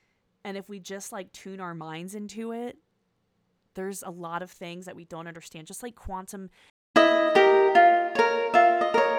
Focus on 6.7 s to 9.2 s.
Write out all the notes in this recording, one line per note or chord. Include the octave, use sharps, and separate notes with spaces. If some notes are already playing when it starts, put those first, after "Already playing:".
E4 D#5
G4 A#4
F4
A#4 C#5
F4 E5
D#5
A#4 C#5